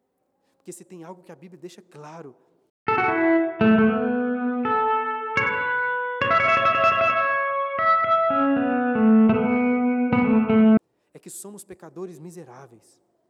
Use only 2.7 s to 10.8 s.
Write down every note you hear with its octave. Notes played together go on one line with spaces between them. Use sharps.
A4
F#4
E4
A3
A3
B3
A4
C#5
B4
C#5
E5
C#5
E5
C#5
E5
C#5
E5
C#5
E5
C#5
E5
E5
C#4
B3
A3
A3
B3
B3
A3
A3